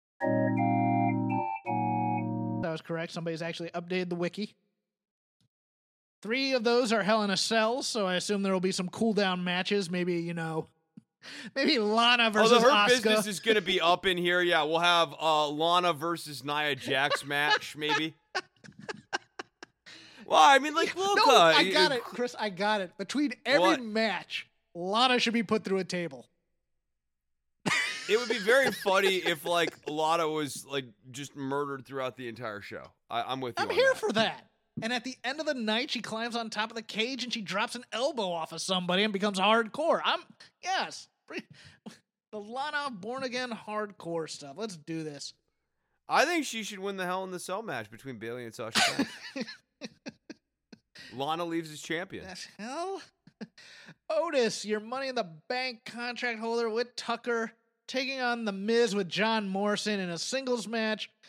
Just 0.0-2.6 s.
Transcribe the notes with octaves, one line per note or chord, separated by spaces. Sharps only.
A#2 G3 C4 D#4 C#5 D#5
F5 G5
G5 A5
A#2 F#3 A#3 D#4 F#5 G#5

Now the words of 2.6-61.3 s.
I was correct. Somebody's actually updated the wiki. Three of those are Hell in a Cell, so I assume there will be some cool down matches. Maybe you know, maybe Lana versus Although her Asuka. business is going to be up in here, yeah, we'll have uh, Lana versus Nia Jax match, maybe. well, I mean, like, look, no, uh, I got it, Chris. I got it. Between every What? match, Lana should be put through a table. It would be very funny if like Lana was like just murdered throughout the entire show. I, I'm with you. I'm here that. for that. And at the end of the night, she climbs on top of the cage and she drops an elbow off of somebody and becomes hardcore. I'm yes, the Lana born again hardcore stuff. Let's do this. I think she should win the Hell in the Cell match between Bayley and Sasha. Lana leaves as champion. The hell? Otis, your money in the bank contract holder with Tucker, taking on the Miz with John Morrison in a singles match